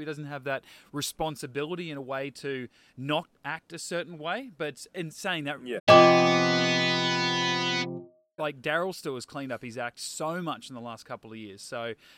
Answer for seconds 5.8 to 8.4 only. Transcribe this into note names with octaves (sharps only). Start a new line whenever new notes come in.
C3 F3 B3 D#5 G#5 D6